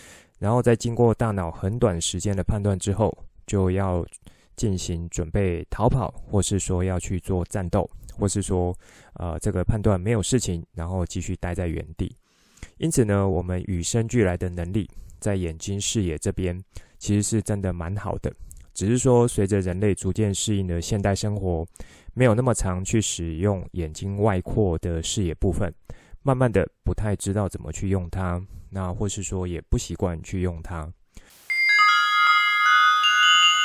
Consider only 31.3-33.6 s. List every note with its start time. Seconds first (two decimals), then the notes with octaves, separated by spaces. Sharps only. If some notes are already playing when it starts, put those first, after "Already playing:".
31.50 C7
31.69 G#6
31.79 D#6
31.88 F6
32.27 D#6
32.66 F#6
33.04 F7
33.23 F#7
33.43 F7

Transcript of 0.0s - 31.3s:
然后在经过大脑很短时间的判断之后，就要进行准备逃跑，或是说要去做战斗，或是说，呃，这个判断没有事情，然后继续待在原地。因此呢，我们与生俱来的能力。在眼睛视野这边，其实是真的蛮好的。只是说，随着人类逐渐适应了现代生活，没有那么常去使用眼睛外扩的视野部分，慢慢的不太知道怎么去用它，那或是说也不习惯去用它。